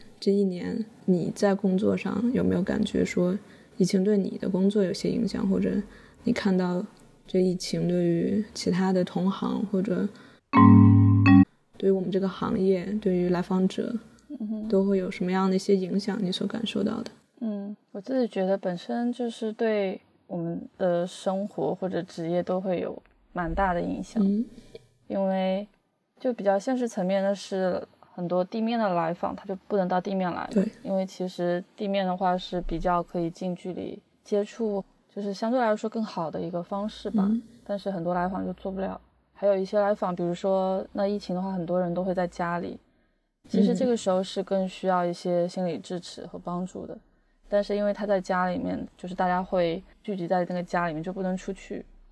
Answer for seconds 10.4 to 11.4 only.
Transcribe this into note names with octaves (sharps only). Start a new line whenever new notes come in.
G#2 G3 A#3 C#4
G3 C#4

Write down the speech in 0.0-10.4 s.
这一年你在工作上有没有感觉说疫情对你的工作有些影响，或者你看到这疫情对于其他的同行或者